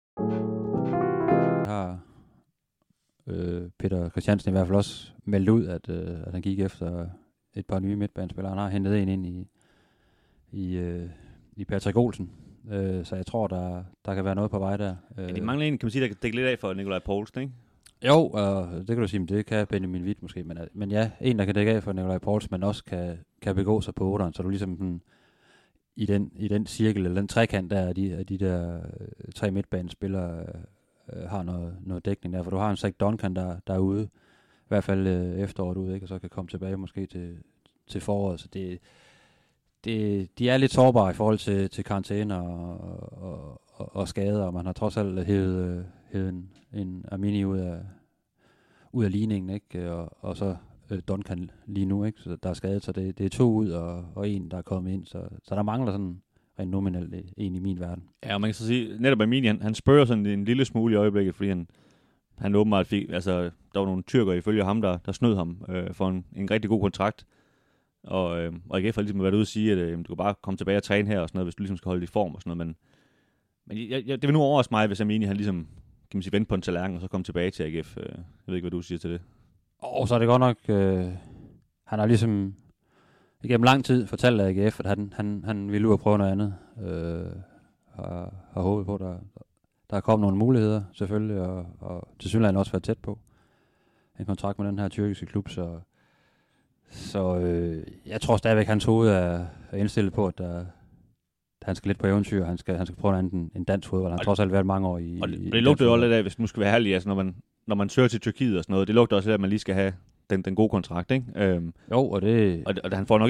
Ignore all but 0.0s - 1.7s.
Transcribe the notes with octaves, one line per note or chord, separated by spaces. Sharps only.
A2 F#3 A3 G#4
G#4
C3 E3 G3 G4
F4
F#4
E4
C3 E3 G#3 F4